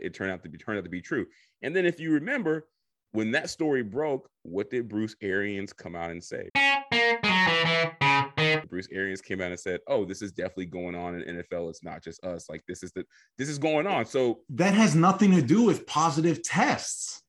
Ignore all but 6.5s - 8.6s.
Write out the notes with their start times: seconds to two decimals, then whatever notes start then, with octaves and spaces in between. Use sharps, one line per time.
6.56 C#4
6.92 A#3
7.24 G#3
7.28 F#3
7.47 E3
7.65 E3
8.02 C#3
8.38 D#3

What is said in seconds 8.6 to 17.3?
Bruce Arians came out and said, "Oh, this is definitely going on in NFL. It's not just us. Like this is the this is going on." So that has nothing to do with positive tests.